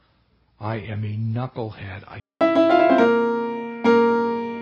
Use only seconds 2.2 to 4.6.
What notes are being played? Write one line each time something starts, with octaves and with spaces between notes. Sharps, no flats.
E4 E5
E4 E5
F4 F5
E4 E5
C4 C5
A#3 A#4
A#3 A#4